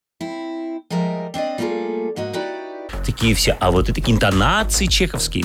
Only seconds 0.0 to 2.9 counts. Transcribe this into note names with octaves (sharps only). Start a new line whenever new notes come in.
C4 E4
F3 G3 G#3 A#4 D#5 E5
C4 D4 D5 D#5
G3 A3 A#3 F4 G#4 A4
G#2 A#3 F#4 D#5
D#4 E4 F#4 G4 B4 D5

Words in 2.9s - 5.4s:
такие все. А вот и такие интонации чеховские.